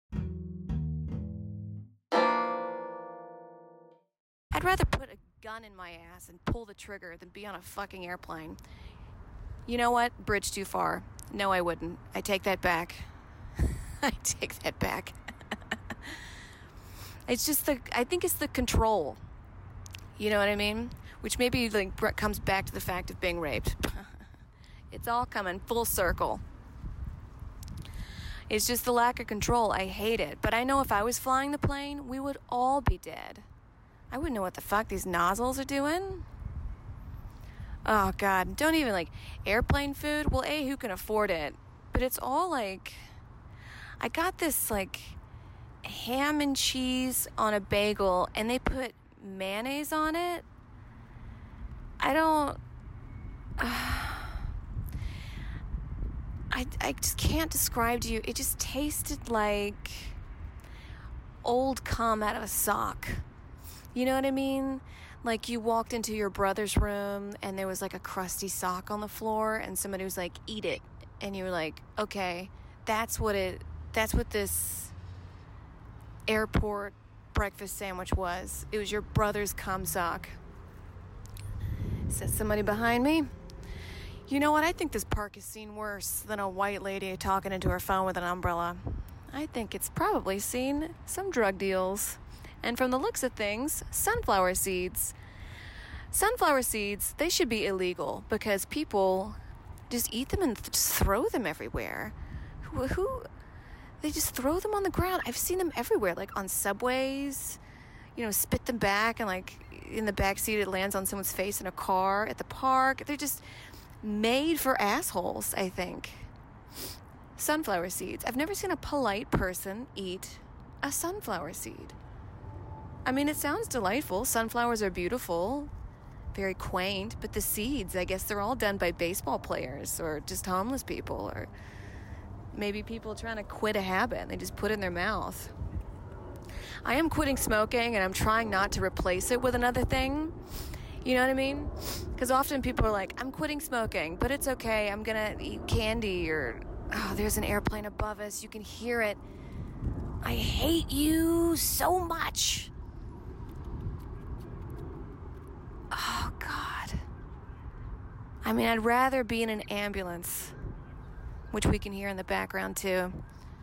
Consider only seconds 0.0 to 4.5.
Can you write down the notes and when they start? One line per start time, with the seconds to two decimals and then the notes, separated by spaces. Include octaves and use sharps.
0.12 E2 F#3
0.69 D#2
1.08 E2 G#2
2.12 E3 F3 G3 A#3 D4